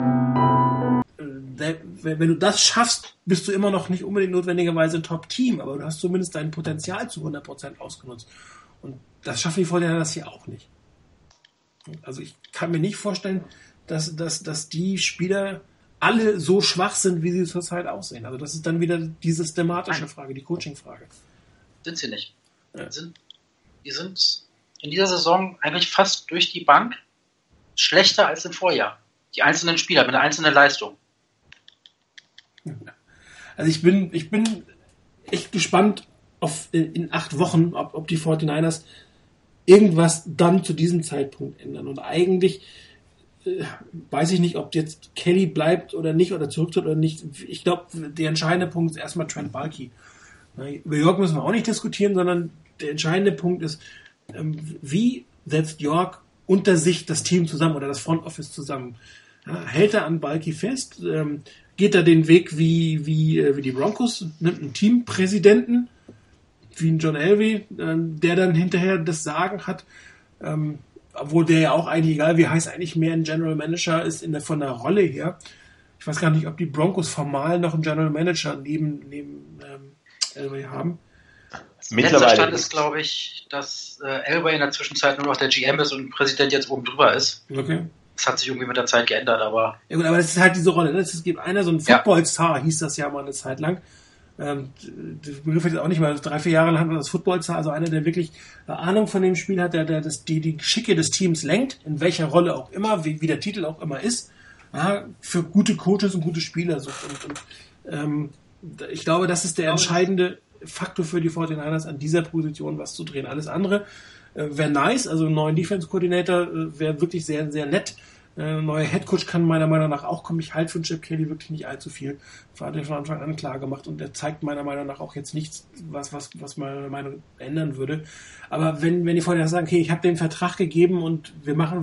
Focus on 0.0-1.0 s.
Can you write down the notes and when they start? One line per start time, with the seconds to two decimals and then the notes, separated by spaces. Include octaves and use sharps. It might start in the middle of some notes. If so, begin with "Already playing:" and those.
Already playing: C3 B3
0.36 C3 B5
0.81 B3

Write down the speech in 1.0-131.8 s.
wenn du das schaffst, bist du immer noch nicht unbedingt notwendigerweise ein Top-Team, aber du hast zumindest dein Potenzial zu 100% ausgenutzt. Und das schaffen die Vorteile das hier auch nicht. Also ich kann mir nicht vorstellen, dass, dass, dass die Spieler alle so schwach sind, wie sie zurzeit aussehen. Also das ist dann wieder die systematische Frage, die Coaching-Frage. Sind sie nicht. Ja. Sind, die sind in dieser Saison eigentlich fast durch die Bank schlechter als im Vorjahr. Die einzelnen Spieler mit einer einzelnen Leistung. Also ich bin, ich bin echt gespannt auf in, in acht Wochen, ob, ob die 49ers irgendwas dann zu diesem Zeitpunkt ändern. Und eigentlich äh, weiß ich nicht, ob jetzt Kelly bleibt oder nicht oder zurücktritt oder nicht. Ich glaube, der entscheidende Punkt ist erstmal Trent Balky. Über York müssen wir auch nicht diskutieren, sondern der entscheidende Punkt ist, ähm, wie setzt York unter sich das Team zusammen oder das Front Office zusammen? Ja, hält er an Balky fest? Ähm, geht er den Weg wie, wie, äh, wie die Broncos? Nimmt einen Teampräsidenten, wie ein John Elway, äh, der dann hinterher das Sagen hat? Ähm, obwohl der ja auch eigentlich, egal wie heißt, eigentlich mehr ein General Manager ist in der, von der Rolle her. Ich weiß gar nicht, ob die Broncos formal noch einen General Manager neben, neben ähm, Elway haben. Mittlerweile Letzter Stand ist, glaube ich, dass äh, Elway in der Zwischenzeit nur noch der GM ist und Präsident jetzt oben drüber ist. Okay. Das hat sich irgendwie mit der Zeit geändert, aber. Ja gut, aber das ist halt diese Rolle. Ne? Es gibt einer, so ein Football-Star, hieß das ja mal eine Zeit lang. Ähm, der Begriff jetzt auch nicht mal, drei, vier Jahre lang hat man das Football-Star, also einer, der wirklich Ahnung von dem Spiel hat, der, der das, die, die Schicke des Teams lenkt, in welcher Rolle auch immer, wie, wie der Titel auch immer ist, ja, für gute Coaches und gute Spieler sucht. Und, und ähm, ich glaube, das ist der entscheidende Faktor für die 49ers, an dieser Position was zu drehen. Alles andere äh, wäre nice, also einen neuen Defense-Koordinator äh, wäre wirklich sehr, sehr nett. Äh, neuer Headcoach kann meiner Meinung nach auch kommen. Ich halte von Chip Kelly wirklich nicht allzu viel. Hat er von Anfang an klar gemacht und er zeigt meiner Meinung nach auch jetzt nichts, was, was, was meine Meinung ändern würde. Aber wenn, wenn die vorher sagen, okay, ich habe den Vertrag gegeben und wir machen,